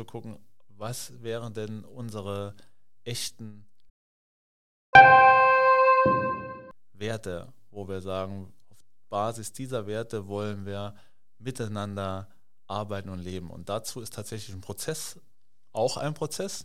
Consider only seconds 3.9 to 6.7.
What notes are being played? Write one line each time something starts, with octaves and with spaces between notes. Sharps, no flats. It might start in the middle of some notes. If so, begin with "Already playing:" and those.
C5 G5